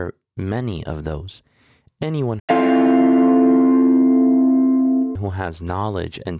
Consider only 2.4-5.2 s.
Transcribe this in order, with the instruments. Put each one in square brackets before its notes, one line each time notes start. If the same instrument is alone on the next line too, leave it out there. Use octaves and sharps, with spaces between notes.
[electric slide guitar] C4 E4 F4 A4 F5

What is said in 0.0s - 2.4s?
are many of those anyone